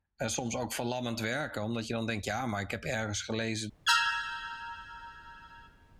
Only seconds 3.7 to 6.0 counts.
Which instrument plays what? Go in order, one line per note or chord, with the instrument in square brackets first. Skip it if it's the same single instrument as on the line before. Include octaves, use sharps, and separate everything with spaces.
[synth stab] A#5 E6 F6 G6 G#6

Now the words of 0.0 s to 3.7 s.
Uh, soms ook verlammend werken, omdat je dan denkt, ja, maar ik heb ergens gelezen